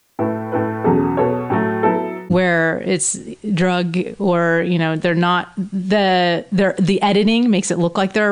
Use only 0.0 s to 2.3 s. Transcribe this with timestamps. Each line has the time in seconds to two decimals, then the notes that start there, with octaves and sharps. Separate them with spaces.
0.19 A2 A3 E4 B4
0.52 A2 A3 E4 B4
0.84 E2 B2 F#3 C#4 A4
1.17 B2 B3 A4 C#5
1.50 A2 F#3 A3
1.83 F#3 B3 E4 A4